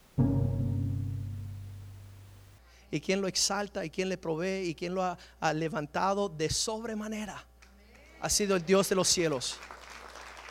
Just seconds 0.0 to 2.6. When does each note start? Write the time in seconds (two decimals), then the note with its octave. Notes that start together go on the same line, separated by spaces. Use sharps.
0.18 G1 C3 A#3 C#4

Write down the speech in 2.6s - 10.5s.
Y quién lo exalta y quién le provee y quién lo ha, ha levantado de sobremanera. Ha sido el Dios de los cielos.